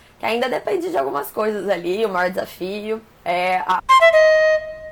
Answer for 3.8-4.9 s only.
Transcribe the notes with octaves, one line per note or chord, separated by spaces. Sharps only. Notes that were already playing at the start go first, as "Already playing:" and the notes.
C6
E5
D#5